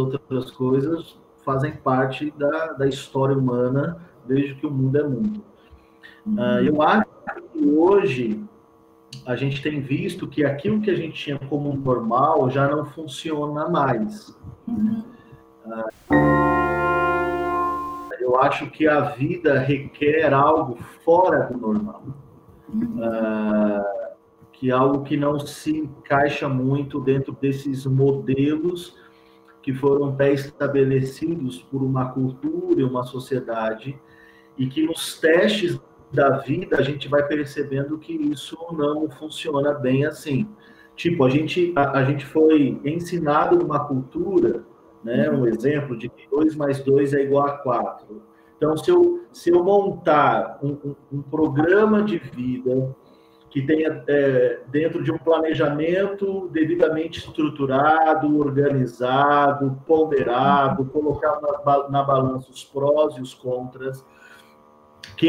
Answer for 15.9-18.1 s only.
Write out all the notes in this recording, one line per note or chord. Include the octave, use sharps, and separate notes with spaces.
D2 F4 C5 A#6